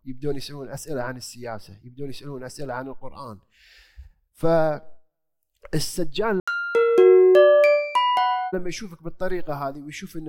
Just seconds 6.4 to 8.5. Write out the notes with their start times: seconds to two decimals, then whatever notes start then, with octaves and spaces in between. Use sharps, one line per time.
6.48 F6
6.75 A#4
6.98 F#4
7.35 D5
7.64 D7
7.95 B5
8.17 F#5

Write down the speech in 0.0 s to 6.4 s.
يبدون يسألون أسئلة عن السياسة يبدون يسألون أسئلة عن القرآن. فالسجان